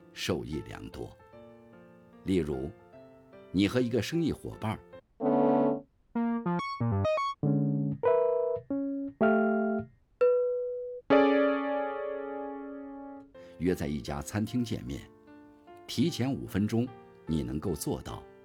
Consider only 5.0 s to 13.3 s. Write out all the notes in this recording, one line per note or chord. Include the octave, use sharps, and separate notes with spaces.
D3 A3 B3 C#4
A#3
F3
C#6
A#2
G2
D#5
C#6
D3 G#3 C#4
A#4 B4 E5
C#4
A3 G4 E5 F5 F6
B4
C#4 G#4 A4 D5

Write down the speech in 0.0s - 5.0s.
受益良多。例如，你和一个生意伙伴